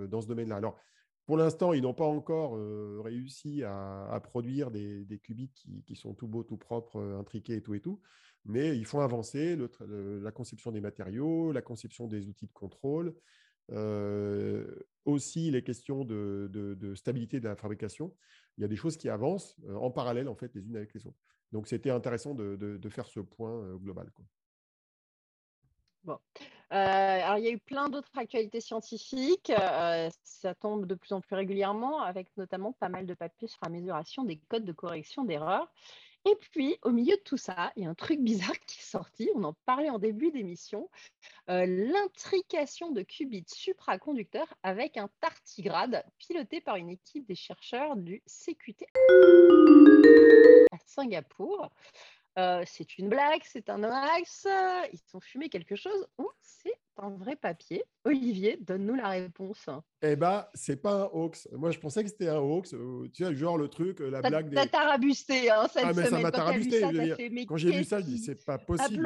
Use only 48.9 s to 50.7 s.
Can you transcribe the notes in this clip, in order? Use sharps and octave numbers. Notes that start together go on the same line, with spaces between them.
C5
F#4
F4
D#4
D4
G#4
A#4
A#4
A4
B4